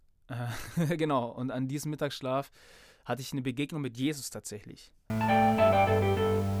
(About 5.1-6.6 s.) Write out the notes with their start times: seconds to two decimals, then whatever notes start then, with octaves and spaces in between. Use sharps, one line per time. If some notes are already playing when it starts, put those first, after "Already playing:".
Already playing: A2
5.21 A5
5.28 A3 D5 G5
5.58 G2 E5 A5
5.72 D5 G5
5.87 G2 A4
6.02 G4
6.17 G2 A4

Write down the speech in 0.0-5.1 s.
Äh, genau, und an diesem Mittagsschlaf hatte ich eine Begegnung mit Jesus tatsächlich.